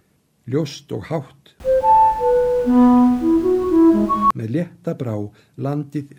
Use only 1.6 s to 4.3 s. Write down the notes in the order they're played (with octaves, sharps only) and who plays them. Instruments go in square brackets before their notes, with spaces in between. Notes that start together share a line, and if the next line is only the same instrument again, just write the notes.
[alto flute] C5
A5
B4
B3
E4
F#4
E4
G#3
C#6